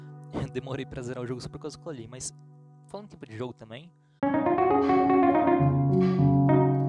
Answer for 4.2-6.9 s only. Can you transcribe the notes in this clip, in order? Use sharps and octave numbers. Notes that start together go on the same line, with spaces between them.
C#4
D#4
F4
F#4
C#4 G#4
F#4
C#4
F#4
F4
C#4
D#4
F4
C#3
F#3
C#3
D#4 F#4